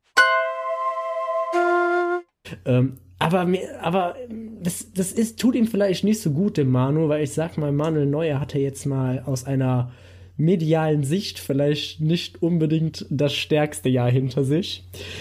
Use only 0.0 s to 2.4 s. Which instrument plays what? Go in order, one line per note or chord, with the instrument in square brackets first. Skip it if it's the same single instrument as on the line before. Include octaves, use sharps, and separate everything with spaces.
[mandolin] C5 F#6 [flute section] E5 C6
[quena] F4